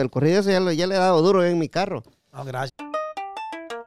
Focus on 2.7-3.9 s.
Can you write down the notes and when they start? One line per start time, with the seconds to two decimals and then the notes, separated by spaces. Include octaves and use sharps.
2.79 D4
2.94 D#5
3.17 G4
3.37 A5
3.52 E4
3.70 A#3